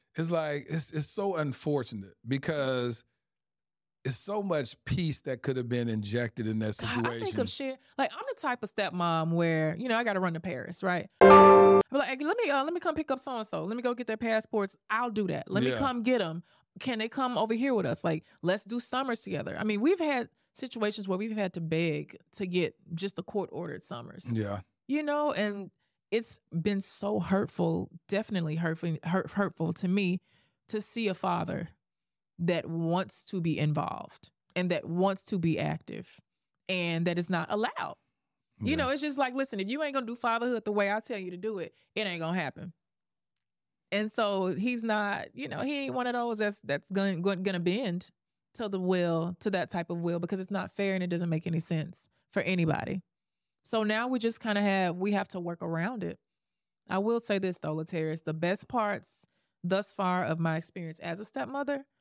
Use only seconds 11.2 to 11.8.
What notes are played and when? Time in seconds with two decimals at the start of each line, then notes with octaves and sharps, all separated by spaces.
11.21 G3 C5 F5
11.30 A5 D6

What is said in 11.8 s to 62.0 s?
I'm like, hey, let me uh, let me come pick up so and so. Let me go get their passports. I'll do that. Let Yeah. me come get them. Can they come over here with us? Like, let's do summers together. I mean, we've had situations where we've had to beg to get just the court ordered summers. yeah. you know and it's been so hurtful definitely hurtful hurt, hurtful to me to see a father that wants to be involved and that wants to be active and that is not allowed you know it's just like listen if you ain't gonna do fatherhood the way i tell you to do it it ain't gonna happen and so he's not you know he ain't one of those that's that's going, going gonna bend to the will to that type of will because it's not fair and it doesn't make any sense for anybody so now we just kind of have we have to work around it. I will say this though, Laterras, the best parts thus far of my experience as a stepmother